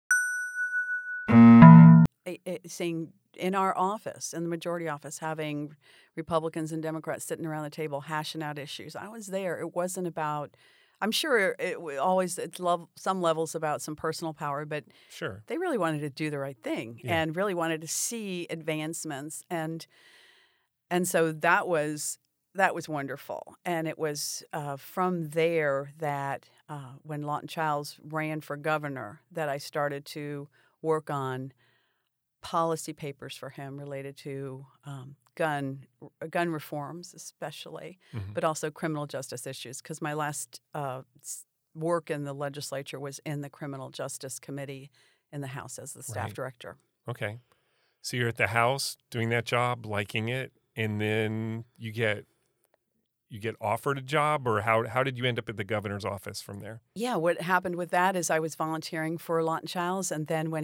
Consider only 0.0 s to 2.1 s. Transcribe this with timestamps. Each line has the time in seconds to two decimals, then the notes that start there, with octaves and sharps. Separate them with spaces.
0.11 F#6
1.28 A#2
1.62 E3